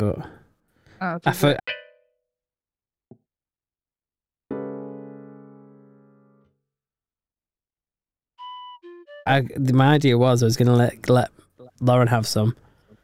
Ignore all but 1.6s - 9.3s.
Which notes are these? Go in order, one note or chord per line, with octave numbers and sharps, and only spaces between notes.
B4 C5 D5 D#5
C#3 G#3 C#4 G4 A4 B4
B5
F4
D5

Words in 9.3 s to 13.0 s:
I, my idea was I was going to let let Lauren have some,